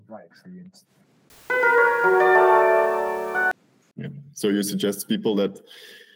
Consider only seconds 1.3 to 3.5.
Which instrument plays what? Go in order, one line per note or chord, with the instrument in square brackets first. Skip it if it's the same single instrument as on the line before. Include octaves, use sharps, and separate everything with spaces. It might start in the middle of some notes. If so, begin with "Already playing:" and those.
[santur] B4
A#4
C#5
F#3
D5
A3
F#5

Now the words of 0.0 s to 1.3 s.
right experience.